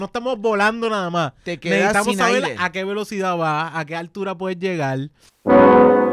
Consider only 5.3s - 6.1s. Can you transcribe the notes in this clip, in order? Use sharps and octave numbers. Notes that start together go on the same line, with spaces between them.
G#2 F#3 B3 C#4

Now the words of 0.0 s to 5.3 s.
No estamos volando nada más. Te quedas Necesitamos sin saber aire. a qué velocidad va, a qué altura puedes llegar.